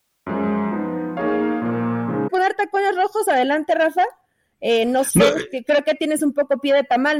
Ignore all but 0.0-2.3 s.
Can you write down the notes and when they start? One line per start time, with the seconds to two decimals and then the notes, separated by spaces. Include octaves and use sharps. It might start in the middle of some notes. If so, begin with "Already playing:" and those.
0.26 F#2 F3 G#3
0.72 F3 B3 D#4
1.17 A#3 D#4 G#4 C#5 F5
1.62 A#2 F3 A#3
2.08 C#3 F3 G#3 D#4